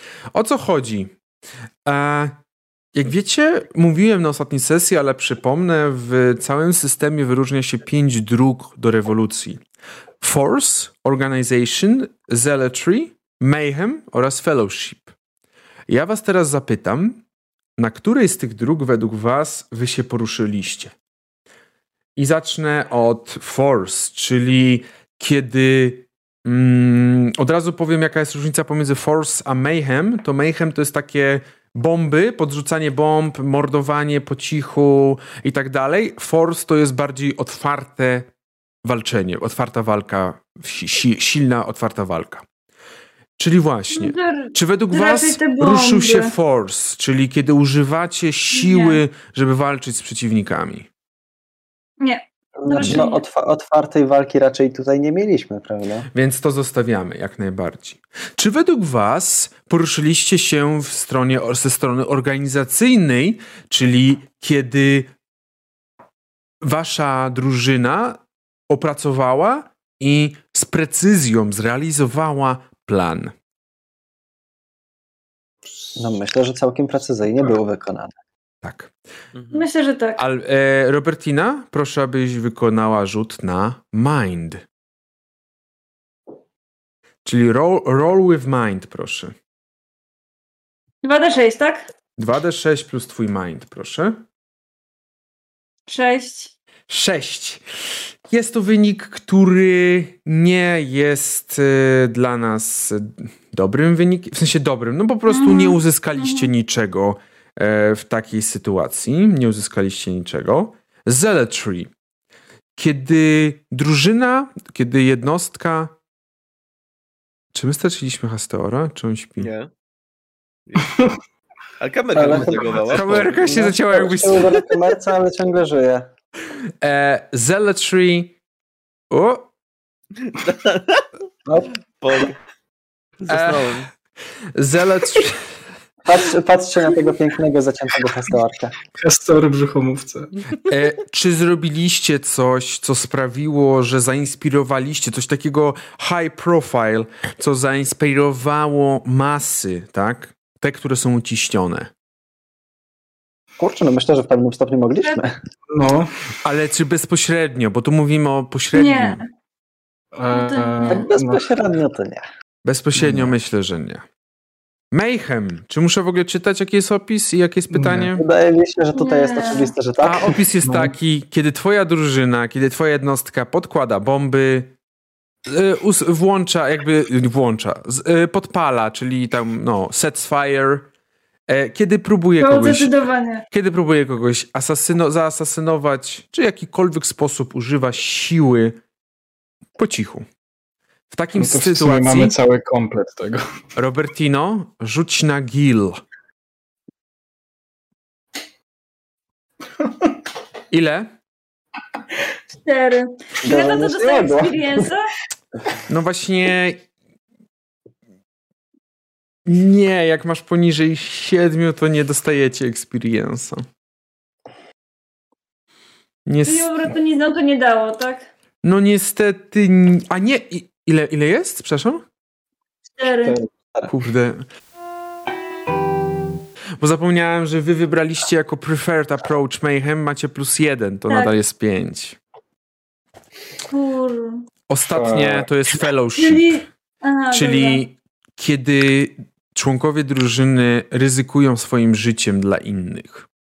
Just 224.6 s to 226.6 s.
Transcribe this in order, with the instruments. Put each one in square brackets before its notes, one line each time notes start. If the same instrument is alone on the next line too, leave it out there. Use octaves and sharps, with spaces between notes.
[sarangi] F4
[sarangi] E4 [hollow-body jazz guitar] F#4 G5
[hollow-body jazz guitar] F2 D#3 B4 [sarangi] G4